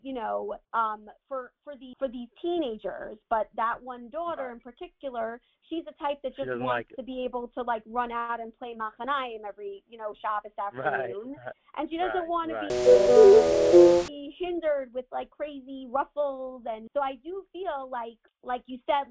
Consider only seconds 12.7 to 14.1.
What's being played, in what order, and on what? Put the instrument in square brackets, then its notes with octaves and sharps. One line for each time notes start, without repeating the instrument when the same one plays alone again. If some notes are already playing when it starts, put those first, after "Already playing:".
Already playing: [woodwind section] B2
[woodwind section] G3 [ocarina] B4
[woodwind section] B3
[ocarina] A4
G4
[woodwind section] E2 [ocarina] A4
[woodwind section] B2
[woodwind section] F3 [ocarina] F4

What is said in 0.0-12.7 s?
you know um for for the for these teenagers but that one daughter in particular she's a type that just wants like to be able to like run out and play machanayim every you know Shabbos Right. afternoon and she doesn't Right, want to right.